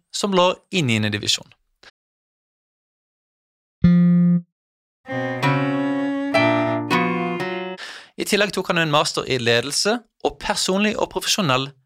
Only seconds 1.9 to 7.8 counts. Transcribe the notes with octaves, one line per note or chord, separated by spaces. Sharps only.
F3
B2 C4
C#3 C4 C#4 F#4
A#2 D4 E5 G5
F3 B3 F4 F#4
F#3